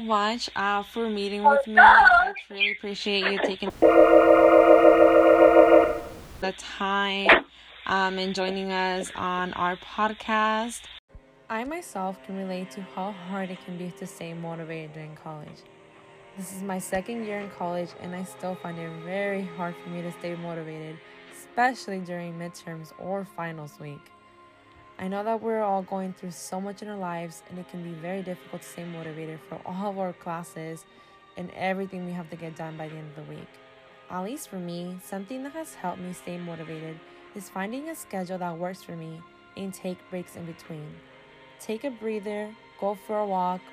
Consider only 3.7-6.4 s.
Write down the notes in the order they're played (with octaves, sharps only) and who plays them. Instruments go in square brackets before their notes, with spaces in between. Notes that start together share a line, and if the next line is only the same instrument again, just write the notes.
[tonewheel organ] E4 A#4 C5 D5 D#5 F5